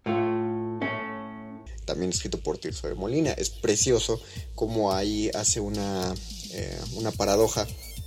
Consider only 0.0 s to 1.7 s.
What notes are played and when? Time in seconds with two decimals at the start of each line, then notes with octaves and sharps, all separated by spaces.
0.06 A2 A3 F4
0.81 A2 A3 C#4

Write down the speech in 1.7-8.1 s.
también escrito por Tirso de Molina. Es precioso como ahí hace una, eh, una paradoja